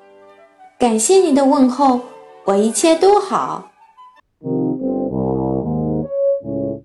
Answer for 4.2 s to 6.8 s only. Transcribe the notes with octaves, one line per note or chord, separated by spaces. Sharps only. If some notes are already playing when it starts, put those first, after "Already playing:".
C3 D#3 F3
G1 C4
C2
D#2 G#2
C#5
C#2 A2 C#4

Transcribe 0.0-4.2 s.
感谢你的问候，我一切都好。